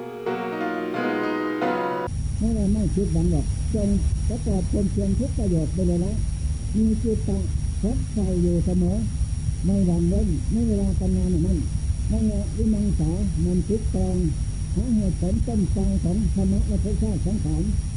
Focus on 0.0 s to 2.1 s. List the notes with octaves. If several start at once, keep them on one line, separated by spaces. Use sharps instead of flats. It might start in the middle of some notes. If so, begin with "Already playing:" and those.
Already playing: B2 A#3 G#4
B2 F#3 A#3 F#4
D#4
F4
B2 G#3 B3 F4
D#4
D#4
C#3 F#3 B3 F4